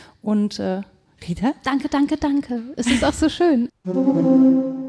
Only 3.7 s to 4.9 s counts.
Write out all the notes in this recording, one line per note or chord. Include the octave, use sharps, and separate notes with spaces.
F#3
C4
C#4
E3
C4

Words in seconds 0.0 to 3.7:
und äh, Rita? Danke, danke, danke. Es ist auch so schön.